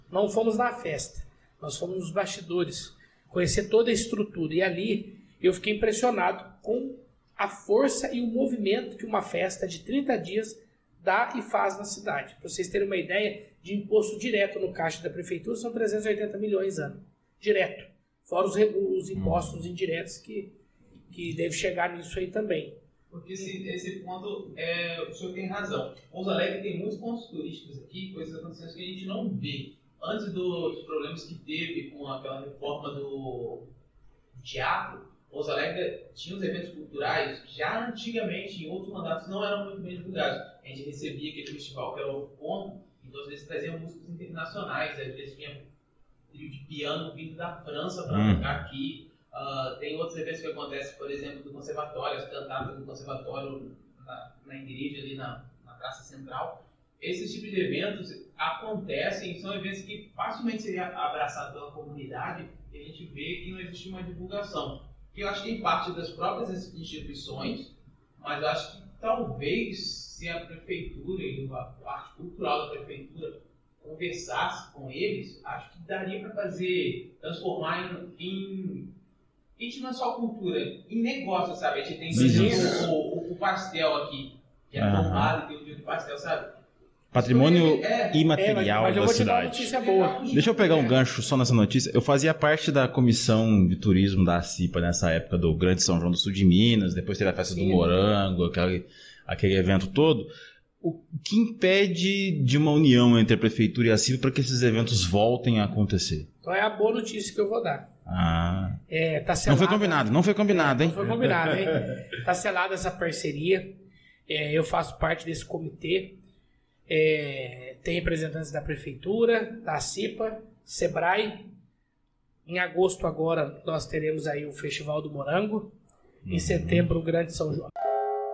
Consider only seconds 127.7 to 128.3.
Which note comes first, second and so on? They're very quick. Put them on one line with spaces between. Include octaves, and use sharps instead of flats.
F5 G5 E5 G#4 C#5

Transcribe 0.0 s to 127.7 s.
Não fomos na festa, nós fomos nos bastidores, conhecer toda a estrutura. E ali eu fiquei impressionado com a força e o movimento que uma festa de 30 dias dá e faz na cidade. Para vocês terem uma ideia, de imposto direto no caixa da prefeitura são 380 milhões ano. Direto. Fora os, os impostos indiretos que, que deve chegar nisso aí também. Porque esse, esse ponto, é, o senhor tem razão. Pouso Alegre tem muitos pontos turísticos aqui, coisas acontecendo que a gente não vê. Antes dos problemas que teve com aquela reforma do teatro, Pouso Alegre tinha os eventos culturais, já antigamente, em outros mandatos, não eram muito bem divulgados. A gente recebia aquele festival que era o ponto, então às vezes traziam músicos internacionais, às vezes vinha trio de piano vindo da França para hum. tocar aqui. Uh, tem outros eventos que acontecem, por exemplo, do conservatório, as cantatas do conservatório na, na igreja, ali na, na Praça Central. Esses tipos de eventos acontecem, são eventos que facilmente seriam abraçados pela comunidade e a gente vê que não existe uma divulgação. Que eu acho que tem parte das próprias instituições, mas eu acho que talvez se a prefeitura e a parte cultural da prefeitura conversasse com eles, acho que daria para fazer, transformar em, em a gente não é só cultura, em negócio, sabe? A gente tem, por exemplo, o, o, o, pastel aqui, que é formado e tem o dia do pastel, sabe? Patrimônio É, É, imaterial mas, mas eu da cidade. notícia boa. Deixa eu pegar um gancho só nessa notícia. Eu fazia parte da comissão de turismo da CIPA nessa época do Grande São João do Sul de Minas, depois teve a festa Sim. do Morango, aquele, aquele evento todo. O que impede de uma união entre a prefeitura e a CIPA para que esses eventos voltem a acontecer? Então é a boa notícia que eu vou dar. Ah, É, tá não selada, foi combinado, não foi combinado, hein? Não foi combinado, hein? Tá selada essa parceria. É, eu faço parte desse comitê. É, tem representantes da prefeitura, da CIPA, Sebrae. Em agosto agora nós teremos aí o Festival do Morango. Em setembro o Grande São João.